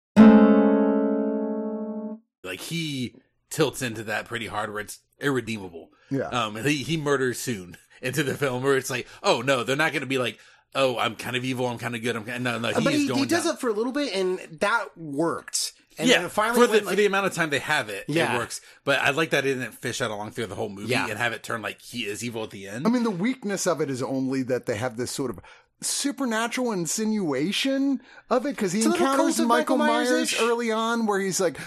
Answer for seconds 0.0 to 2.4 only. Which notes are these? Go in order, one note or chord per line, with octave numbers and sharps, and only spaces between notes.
G#3 A3 C#4 A4 C5